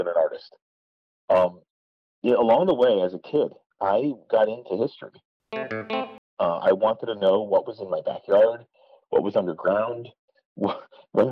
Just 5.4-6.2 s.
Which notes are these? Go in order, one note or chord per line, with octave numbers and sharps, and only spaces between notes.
C3 A3
A2
A3 C4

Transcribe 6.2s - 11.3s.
Uh, I wanted to know what was in my backyard, what was underground, when